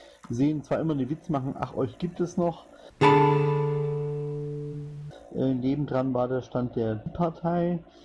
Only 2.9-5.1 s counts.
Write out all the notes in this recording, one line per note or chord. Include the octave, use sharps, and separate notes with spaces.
D3 G#4 A5 B5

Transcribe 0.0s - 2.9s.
sehen, zwar immer eine Witz machen, ach, euch gibt es noch.